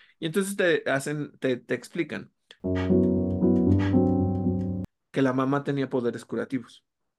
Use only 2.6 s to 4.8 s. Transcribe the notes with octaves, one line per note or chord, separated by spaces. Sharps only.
F#2
F#3 B3 E4
F#2
F#3 B3 E4
G2
F#3 C4
G2
F#3 C4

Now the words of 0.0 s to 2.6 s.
Y entonces te hacen, te, te explican